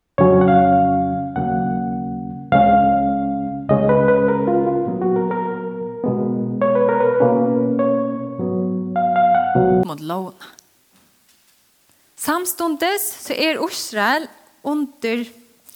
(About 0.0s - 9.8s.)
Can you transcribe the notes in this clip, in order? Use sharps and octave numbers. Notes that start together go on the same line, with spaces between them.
F2 C#3 F#3 C#4 C#5
F#5
F5
D#2 C#3 F#3 A#3 C#4 F#5
C#2 C#3 G#3 C#4 F5
C#2 C#3 G#3 C#4 D#5
B4
B4
A#4
F4
F4
A#2 F#3 B3
F#4
A#4
A#4
B2 G#3 B3
C#5
B4
A#4
B4
B2 A#3 C#4
C#5
G#2 F#3 B3
F5
F5
F#5
C#2 B2 F#3